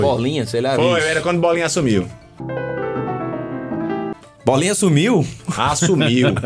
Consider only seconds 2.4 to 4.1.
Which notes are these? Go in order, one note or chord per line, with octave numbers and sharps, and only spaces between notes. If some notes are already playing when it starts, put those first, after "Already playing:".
Already playing: C2 C3 E3
C5
B4
B4
G4
A4
E1 E2 C3 D#3 A4
F#4
E4
D#4
C4
A1 A2 E3 D#4
E4
G4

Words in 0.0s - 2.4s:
bolinha, sei lá. Foi, era quando Bolinha assumiu.